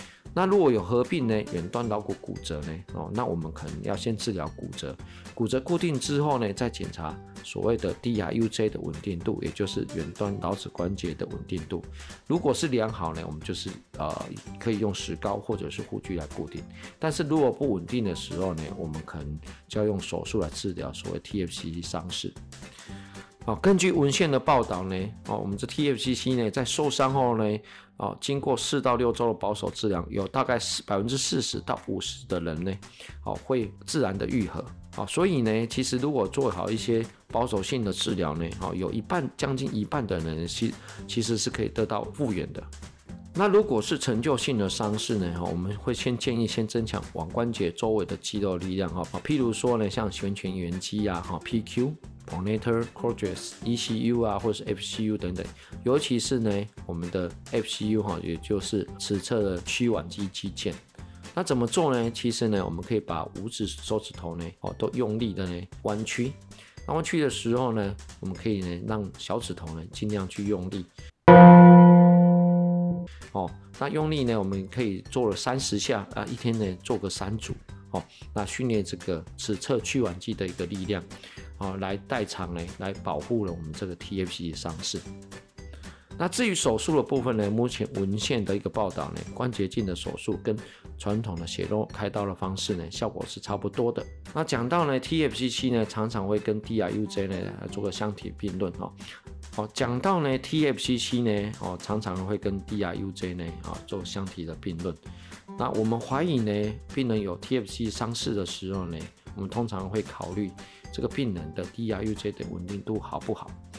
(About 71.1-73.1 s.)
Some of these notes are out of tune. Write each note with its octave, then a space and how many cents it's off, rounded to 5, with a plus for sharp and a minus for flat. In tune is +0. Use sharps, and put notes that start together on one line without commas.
F3 +5 B4 -30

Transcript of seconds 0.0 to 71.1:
那如果有合并呢，远端桡骨骨折呢，哦，那我们可能要先治疗骨折，骨折固定之后呢，再检查所谓的 DRUJ 的稳定度，也就是远端桡指关节的稳定度。如果是良好呢，我们就是呃可以用石膏或者是护具来固定。但是如果不稳定的时候呢，我们可能就要用手术来治疗所谓 TFC 伤势。好，根据文献的报道呢，哦，我们这 TFCC 呢，在受伤后呢，哦，经过四到六周的保守治疗，有大概四百分之四十到五十的人呢，哦，会自然的愈合。哦，所以呢，其实如果做好一些保守性的治疗呢，哦，有一半将近一半的人其其实是可以得到复原的。那如果是成就性的伤势呢，哈，我们会先建议先增强腕关节周围的肌肉力量，哈，譬如说呢，像旋拳圆肌啊，哈，PQ。Pronator Cordus ECU 啊，或是 FCU 等等，尤其是呢，我们的 FCU 哈，也就是尺侧的屈腕肌肌腱。那怎么做呢？其实呢，我们可以把五指手指头呢，哦，都用力的呢弯曲。那弯曲的时候呢，我们可以呢让小指头呢尽量去用力。